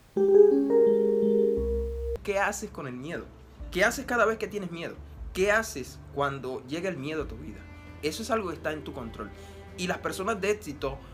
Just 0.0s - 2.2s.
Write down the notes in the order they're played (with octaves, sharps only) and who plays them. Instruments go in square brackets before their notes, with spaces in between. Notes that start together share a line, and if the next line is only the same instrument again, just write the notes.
[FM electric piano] G#3 G4
G4
G#4
C#4
A#4
G#3
G#3
C2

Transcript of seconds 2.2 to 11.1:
qué haces con el miedo. ¿Qué haces cada vez que tienes miedo? ¿Qué haces cuando llega el miedo a tu vida? Eso es algo que está en tu control. Y las personas de éxito